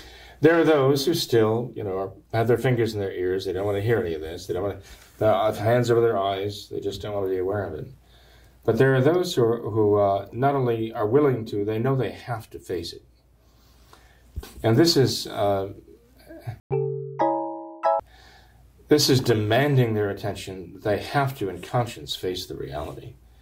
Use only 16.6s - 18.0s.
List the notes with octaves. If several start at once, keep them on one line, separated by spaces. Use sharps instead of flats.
C#3 G4 A4
E4 C#5 D#5 G#5 A#5 B5
C#5 E5 G#5 A#5 B5 E6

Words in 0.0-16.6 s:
There are those who still, you know, are, have their fingers in their ears. They don't want to hear any of this. They don't want to they have hands over their eyes. They just don't want to be aware of it. But there are those who, are, who uh, not only are willing to, they know they have to face it. And this is uh,